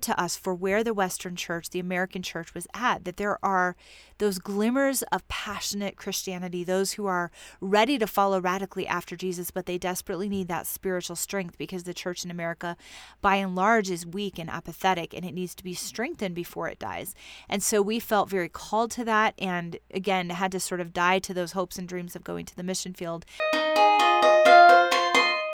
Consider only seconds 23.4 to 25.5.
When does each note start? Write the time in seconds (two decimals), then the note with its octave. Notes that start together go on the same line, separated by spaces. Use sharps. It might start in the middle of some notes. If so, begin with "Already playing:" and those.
Already playing: D#5
23.53 D#4
23.76 G#4
23.99 F4 D#5
24.22 D#5
24.45 F4 F5
24.69 C5
24.91 F4 C6
25.15 D#5 C6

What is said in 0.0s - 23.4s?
to us for where the Western church, the American church, was at. That there are those glimmers of passionate Christianity, those who are ready to follow radically after Jesus, but they desperately need that spiritual strength because the church in America, by and large, is weak and apathetic and it needs to be strengthened before it dies. And so we felt very called to that and again had to sort of die to those hopes and dreams of going to the mission field